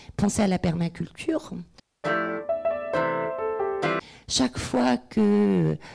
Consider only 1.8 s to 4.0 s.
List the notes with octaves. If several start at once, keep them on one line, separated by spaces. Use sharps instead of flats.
A2 F3 A3 E4 G4 D5
D5
E5
E5
D5
C3 E3 A3 C5
A4
G4
E3 G3 C4 F4 D5